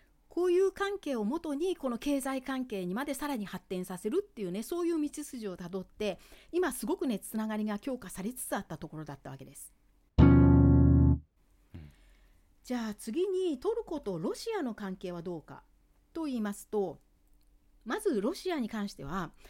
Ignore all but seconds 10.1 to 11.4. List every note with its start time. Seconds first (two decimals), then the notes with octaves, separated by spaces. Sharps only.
10.19 D#2 B2 F3 C#4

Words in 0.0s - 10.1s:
こういう関係をもとにこの経済関係にまでさらに発展させるっていうねそういう道筋をたどって今すごくねつながりが強化されつつあったところだったわけです。